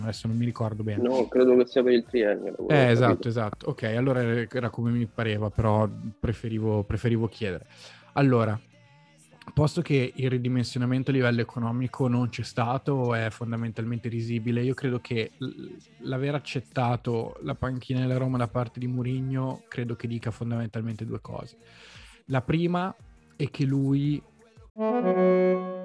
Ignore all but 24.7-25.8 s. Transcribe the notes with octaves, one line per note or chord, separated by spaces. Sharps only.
A3
B3
F#3
F#3